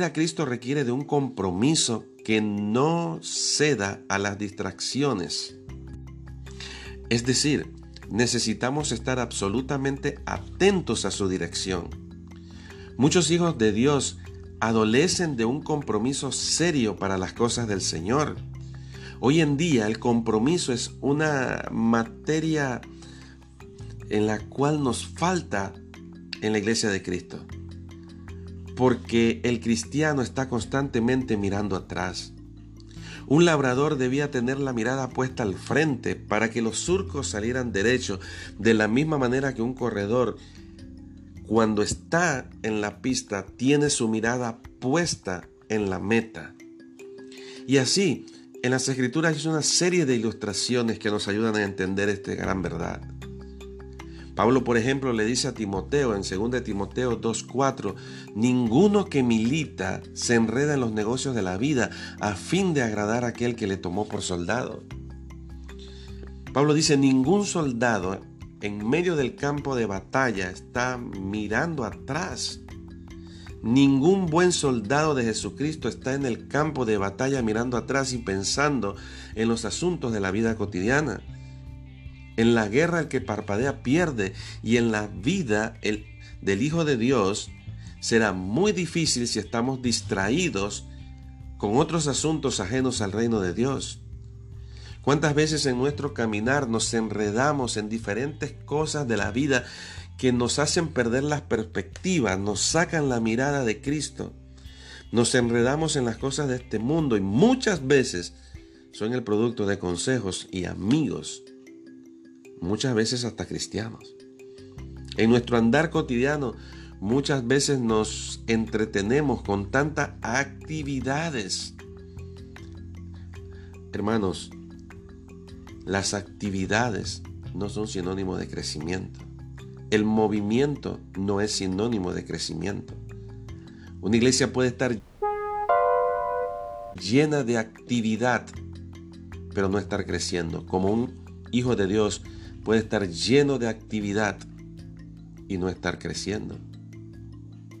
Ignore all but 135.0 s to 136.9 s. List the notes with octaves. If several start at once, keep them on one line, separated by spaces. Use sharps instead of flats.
G#4
B4 D5 F5 C6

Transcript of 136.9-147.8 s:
llena de actividad, pero no estar creciendo. Como un hijo de Dios puede estar lleno de actividad y no estar creciendo.